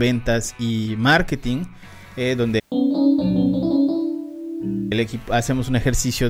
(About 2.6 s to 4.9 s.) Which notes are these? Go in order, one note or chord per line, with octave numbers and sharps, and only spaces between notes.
B3 C#4
D4
C#4 D#4
C2 A#2 F#3 C4 D4
B3 C#4
C4 D4
E4
C#4 D#4
D4 E4
B1 A#2 G3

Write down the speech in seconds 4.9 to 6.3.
el equipo hacemos un ejercicio